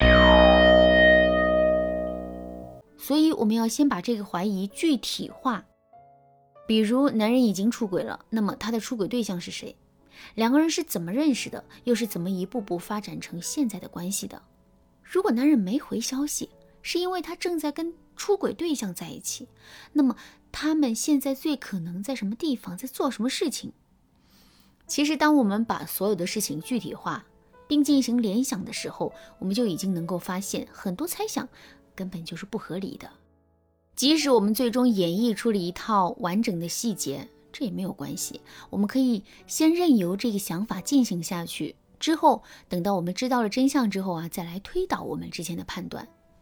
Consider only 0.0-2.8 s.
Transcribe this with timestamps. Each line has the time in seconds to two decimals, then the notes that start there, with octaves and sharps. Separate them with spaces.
0.02 B1 D#5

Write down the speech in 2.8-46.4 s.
所以，我们要先把这个怀疑具体化。比如，男人已经出轨了，那么他的出轨对象是谁？两个人是怎么认识的？又是怎么一步步发展成现在的关系的？如果男人没回消息，是因为他正在跟出轨对象在一起，那么他们现在最可能在什么地方，在做什么事情？其实，当我们把所有的事情具体化，并进行联想的时候，我们就已经能够发现很多猜想根本就是不合理的。即使我们最终演绎出了一套完整的细节，这也没有关系。我们可以先任由这个想法进行下去，之后等到我们知道了真相之后啊，再来推导我们之前的判断。